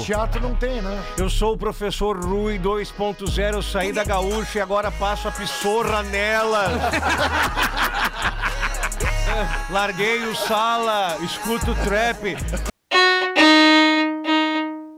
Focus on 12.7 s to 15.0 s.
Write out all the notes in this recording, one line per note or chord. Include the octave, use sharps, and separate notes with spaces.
F#4
D#4
D#4